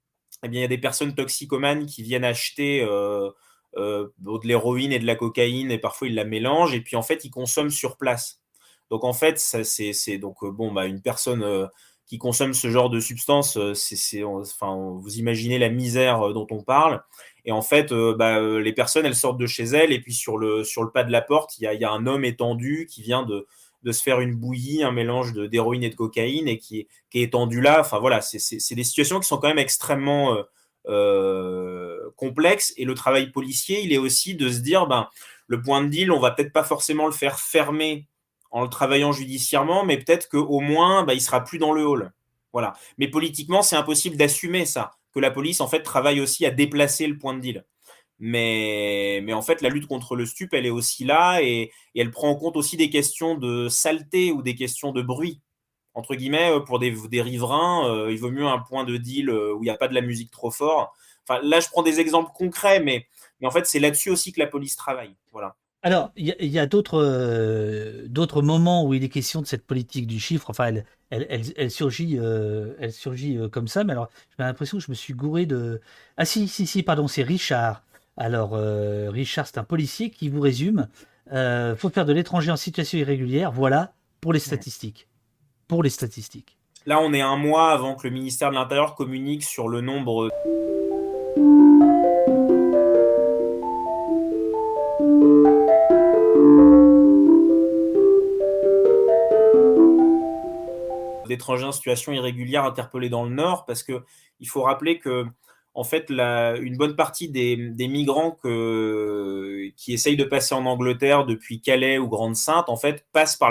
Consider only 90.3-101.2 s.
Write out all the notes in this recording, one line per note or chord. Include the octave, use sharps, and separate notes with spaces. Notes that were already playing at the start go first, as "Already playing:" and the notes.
Already playing: D5
E4
G4
G5
C5
D4
F4
F5
C5
C4
F4
D5
A#4
C4
F4
A5
E5
E4
A4
A5
D5
D4
A4
G5
E5
F4
A4
D4
C5
D4
G4
E4
C5
E4
G4
G4
D5
G4
A#4
E5
A4
C4
E4
G5
E5
F4
C5
G5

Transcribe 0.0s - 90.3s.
eh bien, il y a des personnes toxicomanes qui viennent acheter euh, euh, de l'héroïne et de la cocaïne et parfois ils la mélangent et puis en fait ils consomment sur place. Donc en fait, c'est donc bon bah une personne qui consomme ce genre de substance, c'est enfin vous imaginez la misère dont on parle. Et en fait, bah, les personnes elles sortent de chez elles et puis sur le sur le pas de la porte, il y a, un homme étendu qui vient de de se faire une bouillie, un mélange d'héroïne et de cocaïne et qui, qui est étendu là. Enfin voilà, c'est des situations qui sont quand même extrêmement euh, euh, complexes. Et le travail policier, il est aussi de se dire, ben, le point de deal, on va peut-être pas forcément le faire fermer en le travaillant judiciairement, mais peut-être qu'au moins, ben, il sera plus dans le hall. Voilà. Mais politiquement, c'est impossible d'assumer ça, que la police en fait travaille aussi à déplacer le point de deal. Mais, mais en fait, la lutte contre le stup, elle est aussi là et, elle prend en compte aussi des questions de saleté ou des questions de bruit. Entre guillemets, euh, pour des, riverains, euh, il vaut mieux un point de deal euh, où il n'y a pas de la musique trop fort. Enfin, là, je prends des exemples concrets, mais, mais en fait, c'est là-dessus aussi que la police travaille. Voilà. Alors, il y a, d'autres d'autres moments où il est question de cette politique du chiffre. Enfin, elle, elle, elle, surgit, elle surgit comme ça. Mais alors, j'ai l'impression que je me suis gouré de. Ah si, si, si, pardon, c'est Richard alors, euh, Richard, c'est un policier qui vous résume. Euh, faut faire de l'étranger en situation irrégulière. Voilà pour les statistiques. Pour les statistiques. Là, on est un mois avant que le ministère de l'Intérieur communique sur le nombre